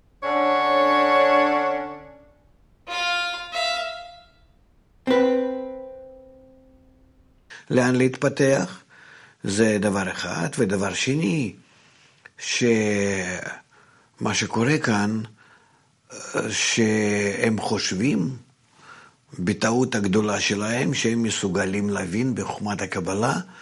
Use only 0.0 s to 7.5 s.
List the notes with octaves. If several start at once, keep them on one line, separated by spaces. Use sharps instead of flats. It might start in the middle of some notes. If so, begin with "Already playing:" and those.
D3 C#4 D4 C#5
F4 F5
E5 F5
C4 B4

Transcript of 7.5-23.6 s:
לאן להתפתח, זה דבר אחד, ודבר שני, ש... מה שקורה כאן, שהם חושבים, בטעות הגדולה שלהם, שהם מסוגלים להבין בחוכמת הקבלה